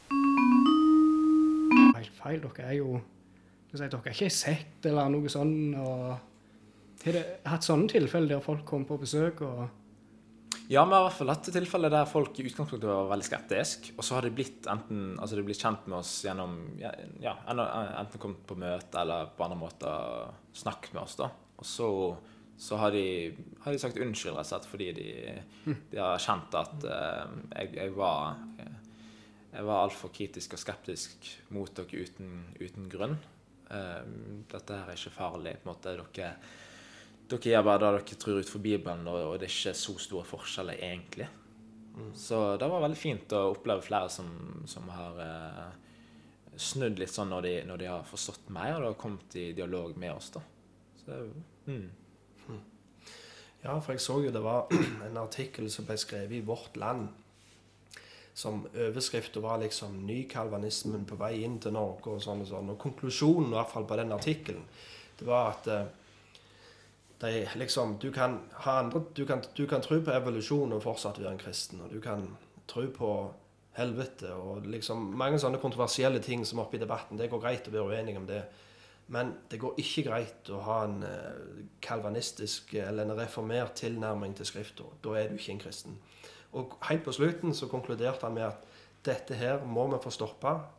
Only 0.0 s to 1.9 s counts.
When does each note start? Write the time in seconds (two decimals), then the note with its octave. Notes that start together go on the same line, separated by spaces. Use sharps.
0.11 C#4
0.24 C#4
0.37 B3
0.52 C#4
0.66 D#4
1.71 B3
1.77 C#4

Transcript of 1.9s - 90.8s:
helt feil. Dere er jo Dere er ikke sett eller noe sånt. og Har dere hatt sånne tilfeller der folk kommer på besøk? og ja, vi har i hvert fall hatt tilfeller der folk i utgangspunktet var veldig skeptiske. Og så har de blitt enten altså de blitt kjent med oss gjennom ja, enten kommet på møte eller på andre måter snakket med oss. da. Og så, så har, de, har, de, sagt unnskyld, rett og slett, fordi de, de har kjent at uh, jeg, jeg, var jeg var altfor kritisk og skeptisk mot dere uten, uten grunn. Uh, dette her er ikke farlig. på en måte, dere dere gjør bare det dere tror ut for Bibelen, og, det er ikke så store forskjeller egentlig. Mm. Så det var veldig fint å oppleve flere som, som har eh, snudd litt sånn når de, når de, har forstått mer og har kommet i dialog med oss. da. Så, mm. mm. Ja, for jeg så jo det var en artikkel som ble skrevet i Vårt Land. Som overskriften var liksom 'Nykalvanismen på vei inn til Norge' og sånn og sånn. Og konklusjonen i hvert fall på den artikkelen, det var at eh, de, liksom, du kan, ha andre, du, kan, du kan tro på evolusjon og fortsatt være en kristen. Og du kan tro på helvete og liksom mange sånne kontroversielle ting som er oppe i debatten. Det går greit å være uenig om det. Men det går ikke greit å ha en uh, kalvanistisk eller en reformert tilnærming til Skrifta. Da er du ikke en kristen. Og helt på slutten så konkluderte han med at dette her må vi få stoppa.